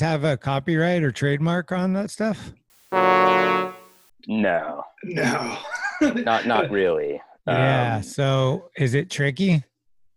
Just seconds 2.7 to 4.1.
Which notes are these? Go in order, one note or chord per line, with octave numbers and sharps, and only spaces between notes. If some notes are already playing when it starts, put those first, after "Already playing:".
A#2 D3 F#3